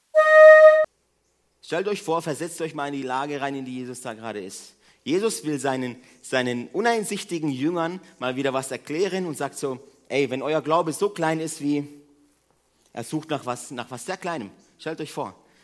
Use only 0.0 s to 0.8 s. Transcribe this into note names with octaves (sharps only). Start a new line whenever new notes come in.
D#5